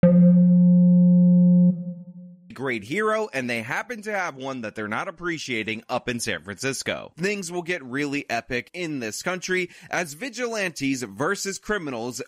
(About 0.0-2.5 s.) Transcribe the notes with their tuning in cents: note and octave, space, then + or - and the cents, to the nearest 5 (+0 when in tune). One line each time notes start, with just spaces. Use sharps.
F3 +30